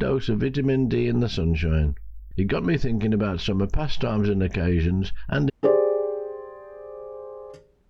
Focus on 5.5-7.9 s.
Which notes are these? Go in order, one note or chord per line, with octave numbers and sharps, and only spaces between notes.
G4 G#4 C5 D5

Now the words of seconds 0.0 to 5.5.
dose of vitamin D in the sunshine. It got me thinking about summer pastimes and occasions, and